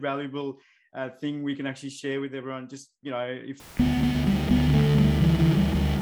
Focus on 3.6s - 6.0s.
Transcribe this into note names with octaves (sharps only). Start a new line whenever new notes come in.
D2 B3
D2
B3
D2
G3
D2
D2 B3
D3
A3
D2
G3
D2
D3 E3
D3 E3
D2 G3
D2 G3